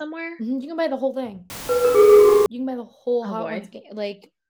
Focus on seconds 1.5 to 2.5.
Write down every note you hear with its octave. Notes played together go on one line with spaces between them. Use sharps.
B4
A#4
G#4
A4
G#4
F#4
G4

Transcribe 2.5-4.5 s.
You can buy the whole oh, hot boy. ones, like